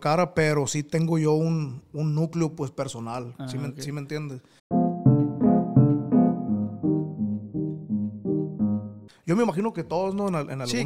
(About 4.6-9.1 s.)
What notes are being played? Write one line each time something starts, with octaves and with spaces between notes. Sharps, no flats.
F3 G#3 B3
D3
F3 G#3 B3
D3
F3 G#3 B3
G#2
D#3 G3
G#2
D#3 G3
G#2
D#3 G3
G#2